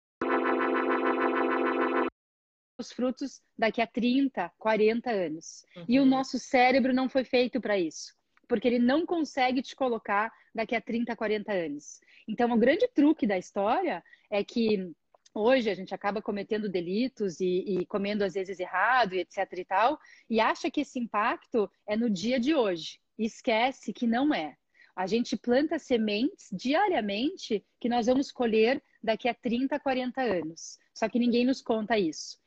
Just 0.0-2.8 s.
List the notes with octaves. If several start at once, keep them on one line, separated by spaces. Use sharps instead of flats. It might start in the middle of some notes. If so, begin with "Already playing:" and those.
C4 E4 F4 G4 A4 B4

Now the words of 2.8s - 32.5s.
os frutos daqui a 30, 40 anos. Uhum. E o nosso cérebro não foi feito para isso, porque ele não consegue te colocar daqui a 30, 40 anos. Então, o grande truque da história é que hoje a gente acaba cometendo delitos e, e, comendo às vezes errado e etc e tal, e acha que esse impacto é no dia de hoje. E esquece que não é. A gente planta sementes diariamente que nós vamos colher daqui a 30, 40 anos. Só que ninguém nos conta isso.